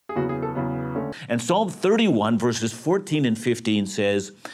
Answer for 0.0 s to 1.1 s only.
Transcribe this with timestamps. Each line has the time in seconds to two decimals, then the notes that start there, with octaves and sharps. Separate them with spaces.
0.09 G#4
0.15 E2 C#3 F#3 B3 F#4
0.29 G#4
0.42 A4
0.55 E2 C#3 F#3 B3
0.95 D3 A3 C#4